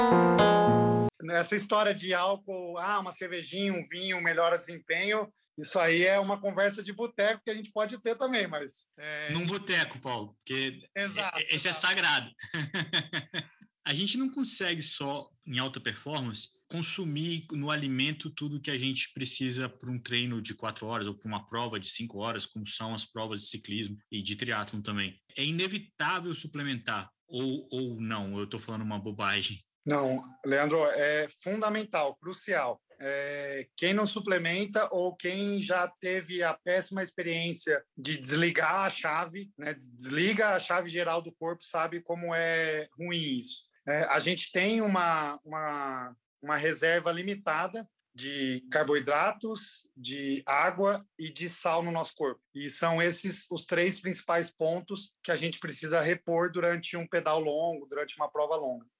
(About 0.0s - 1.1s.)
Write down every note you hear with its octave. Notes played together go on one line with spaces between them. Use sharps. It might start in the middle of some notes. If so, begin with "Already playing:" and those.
Already playing: A#3 B3
F3
F3 G#3
A#2